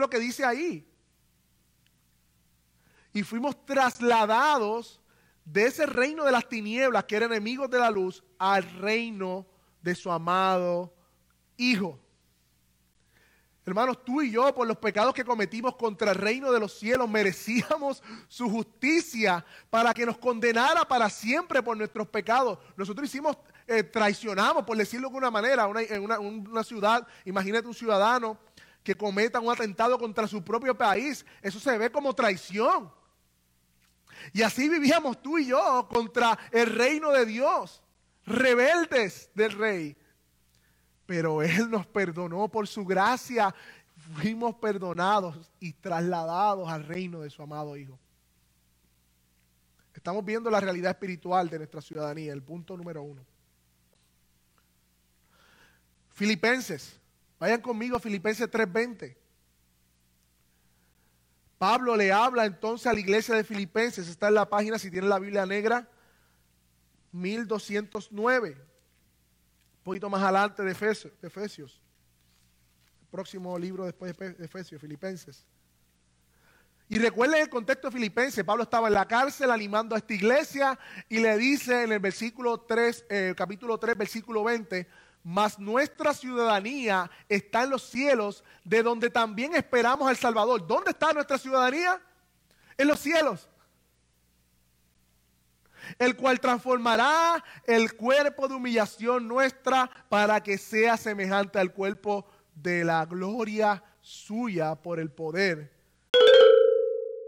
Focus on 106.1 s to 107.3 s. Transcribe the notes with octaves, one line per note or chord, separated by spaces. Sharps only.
B4
A4
C5
A#4
A4